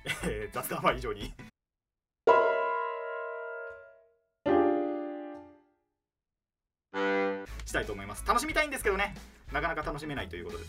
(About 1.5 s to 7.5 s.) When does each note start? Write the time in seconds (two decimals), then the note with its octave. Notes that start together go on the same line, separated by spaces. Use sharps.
2.27 A#4 C#5 D#5 E5 B5 C6
4.46 D4 F4 G4 G#4
6.95 G2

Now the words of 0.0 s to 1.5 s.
えー雑談は以上に